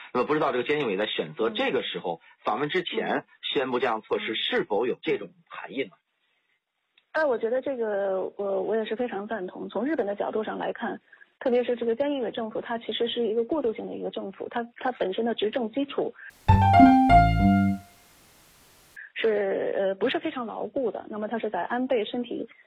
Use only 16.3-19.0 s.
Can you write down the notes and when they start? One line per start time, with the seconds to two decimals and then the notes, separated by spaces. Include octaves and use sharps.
16.48 G2 A5
16.62 G5
16.73 F5
16.79 C4
16.85 G5
17.09 A1 F5
17.39 G2